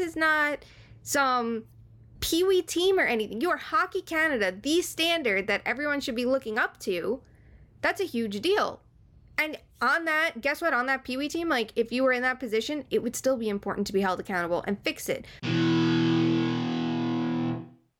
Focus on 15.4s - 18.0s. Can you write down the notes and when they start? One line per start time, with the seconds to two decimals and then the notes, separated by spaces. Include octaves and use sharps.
15.44 B2 E3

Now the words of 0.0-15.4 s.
is not some Pee Wee team or anything. You are Hockey Canada, the standard that everyone should be looking up to. That's a huge deal. And on that, guess what? On that Pee Wee team, like if you were in that position, it would still be important to be held accountable and fix it